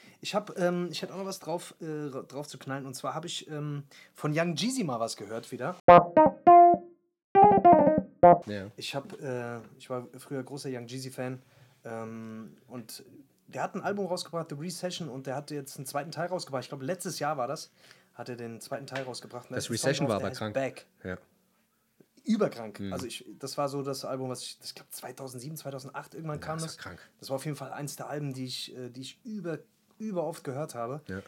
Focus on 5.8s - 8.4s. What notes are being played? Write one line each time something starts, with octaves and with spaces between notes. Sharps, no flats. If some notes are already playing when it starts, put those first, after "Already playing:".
F3
D#4
F4
G4
G#4
G4
F4
D#4
D4
D#4
F3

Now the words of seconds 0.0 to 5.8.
Ich habe, ähm, ich hätte auch noch was drauf, äh, drauf zu knallen. Und zwar habe ich ähm, von Young Jeezy mal was gehört wieder.